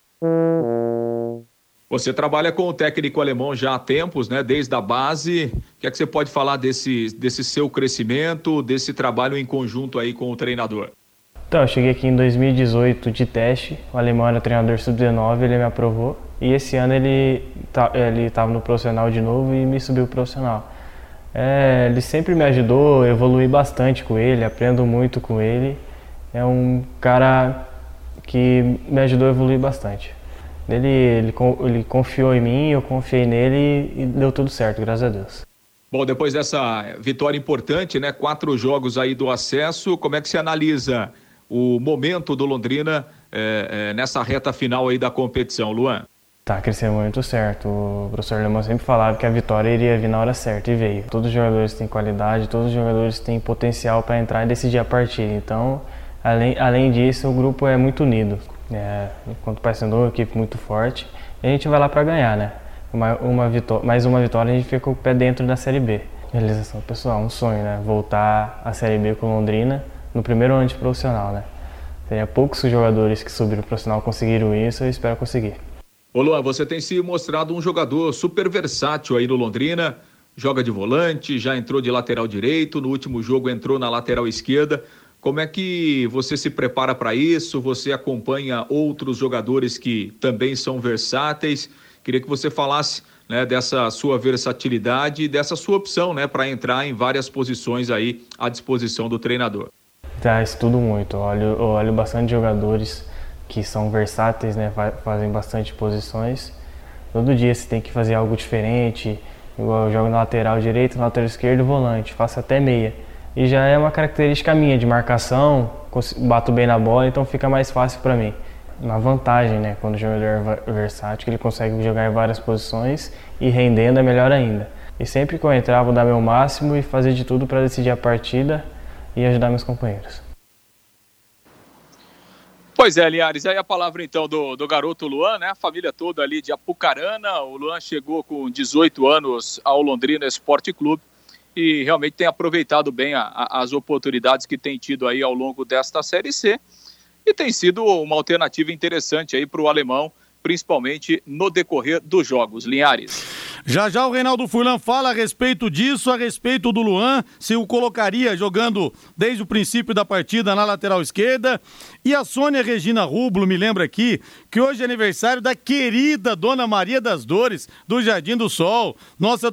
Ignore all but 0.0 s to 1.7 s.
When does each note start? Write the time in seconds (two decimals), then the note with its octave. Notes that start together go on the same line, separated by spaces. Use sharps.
0.22 E3
0.63 A#2